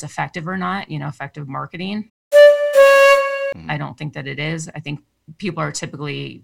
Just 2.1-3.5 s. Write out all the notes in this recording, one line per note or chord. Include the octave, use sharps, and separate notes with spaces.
D5
C#5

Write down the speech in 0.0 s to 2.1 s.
effective or not. You know, effective marketing.